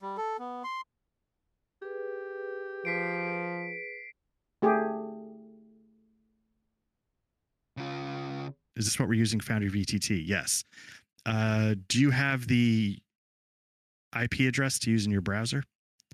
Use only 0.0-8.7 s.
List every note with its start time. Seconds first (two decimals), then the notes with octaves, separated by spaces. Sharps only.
0.02 G3
0.17 A4
0.39 B3
0.64 C6
1.82 G4 G#4 B4
2.85 F3 B6 C7 D7
4.62 A3 G4 G#4
7.77 C#3 F4